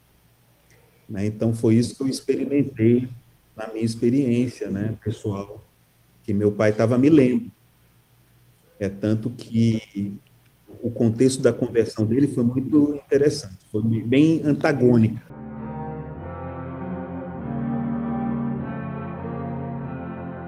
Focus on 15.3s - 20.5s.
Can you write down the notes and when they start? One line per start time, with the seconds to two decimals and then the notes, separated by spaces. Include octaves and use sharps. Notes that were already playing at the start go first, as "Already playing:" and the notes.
Already playing: D2 C3
15.56 D#3
16.16 F2 C3 E3
16.76 F#3
17.36 D#2 C#3 G3
17.96 G3
18.57 F2 C#3 A3
19.17 A#3
19.77 F2 C3 A3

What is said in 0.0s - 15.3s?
Né? Então foi isso que eu experimentei na minha experiência, né, pessoal, que meu pai estava me lendo. É tanto que o contexto da conversão dele foi muito interessante, foi bem antagônica.